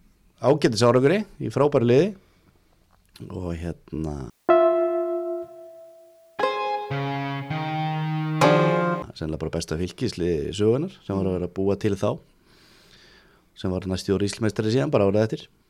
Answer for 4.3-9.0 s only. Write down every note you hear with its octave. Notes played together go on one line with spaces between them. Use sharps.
F4 E5
G#4 C5 G#5
C#3
D#3
F3 D4 F#4 G#4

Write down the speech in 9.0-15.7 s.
sennilega bara besta fylkisliði sögunar sem var að vera að búa til þá sem var næstjóri íslmeistari síðan bara árað eftir.